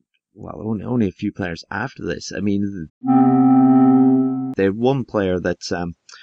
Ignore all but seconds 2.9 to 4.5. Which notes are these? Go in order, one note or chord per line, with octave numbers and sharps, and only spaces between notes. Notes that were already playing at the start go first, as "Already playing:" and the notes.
C3 B3 C4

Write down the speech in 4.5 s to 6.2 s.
they one player that's, um,